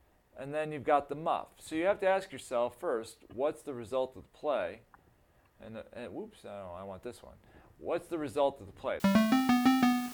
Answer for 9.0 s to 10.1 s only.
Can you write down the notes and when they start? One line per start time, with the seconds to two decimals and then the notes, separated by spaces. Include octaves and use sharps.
9.04 G3
9.15 A3
9.32 C4
9.49 B3
9.66 C4
9.83 B3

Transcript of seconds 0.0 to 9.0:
and then you've got the muff. So you have to ask yourself first, what's the result of the play? And, uh, and whoops, no, I want this one. What's the result of the play?